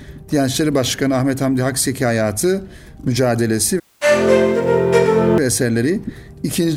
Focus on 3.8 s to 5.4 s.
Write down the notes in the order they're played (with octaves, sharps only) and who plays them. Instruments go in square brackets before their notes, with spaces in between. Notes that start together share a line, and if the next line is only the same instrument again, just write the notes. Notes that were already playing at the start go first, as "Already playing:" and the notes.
[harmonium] F2 C3 F3 A3 [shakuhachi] D5
[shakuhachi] C5
[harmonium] F2 C3 F3 A3 [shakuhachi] A#4
[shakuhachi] A#4
A#4
[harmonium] F2 C3 F3 A3 [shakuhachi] A4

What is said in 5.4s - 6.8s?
ve eserleri. İkinci